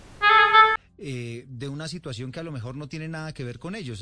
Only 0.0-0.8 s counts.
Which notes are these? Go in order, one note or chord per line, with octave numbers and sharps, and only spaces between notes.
G#4
A4
G#4
A4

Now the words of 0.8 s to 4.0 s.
eh, de una situación que a lo mejor no tiene nada que ver con ellos.